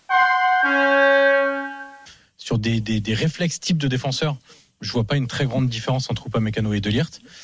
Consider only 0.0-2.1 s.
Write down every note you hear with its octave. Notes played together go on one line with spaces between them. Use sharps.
F#5 C6 G6
C#4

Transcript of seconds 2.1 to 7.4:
sur des, réflexes type de défenseur, je vois pas une très grande différence entre Upa Mécano et De Ligt.